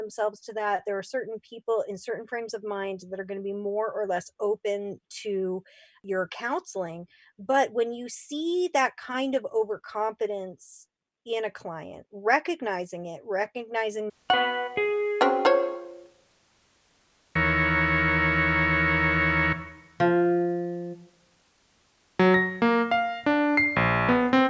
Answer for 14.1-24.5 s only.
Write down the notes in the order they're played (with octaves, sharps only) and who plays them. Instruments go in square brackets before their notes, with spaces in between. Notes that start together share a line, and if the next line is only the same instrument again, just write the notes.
[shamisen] F#4 [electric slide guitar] B4 F#5
[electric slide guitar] G#4
[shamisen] C4 C#4 F#4
F4 C5 C#5
[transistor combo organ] D#2 E3 A#4 C#5
[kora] F3
[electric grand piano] F#3
A#6
A#3
F5
D4
C7
A#1
B3
C4